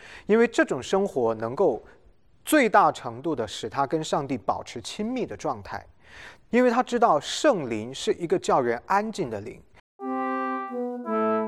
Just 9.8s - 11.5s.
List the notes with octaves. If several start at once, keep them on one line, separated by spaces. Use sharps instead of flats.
C4 G4
B3
A3 E4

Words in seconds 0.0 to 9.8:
因为这种生活能够最大程度的使他跟上帝保持亲密的状态，因为他知道圣灵是一个叫人安静的灵，